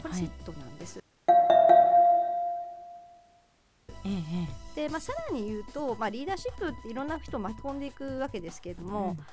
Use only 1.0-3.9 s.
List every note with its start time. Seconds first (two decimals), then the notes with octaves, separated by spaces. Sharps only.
1.28 F5
1.50 E5
1.69 F5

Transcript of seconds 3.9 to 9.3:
はい、でまあ、さらに言うと、まあ、リーダーシップっていろんな人を巻き込んでいくわけですけれども、